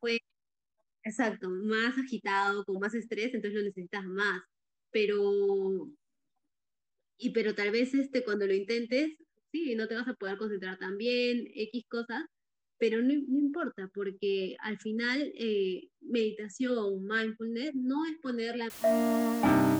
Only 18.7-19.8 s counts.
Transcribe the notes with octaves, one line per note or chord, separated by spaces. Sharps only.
A#3 D4 E5
G2 C3 D#4 G#5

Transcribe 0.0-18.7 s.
fue, exacto, más agitado, con más estrés, entonces lo necesitas más. Pero, y pero tal vez este, cuando lo intentes, sí, no te vas a poder concentrar tan bien, X cosas, pero no, importa, porque al final eh, meditación, mindfulness, no es poner la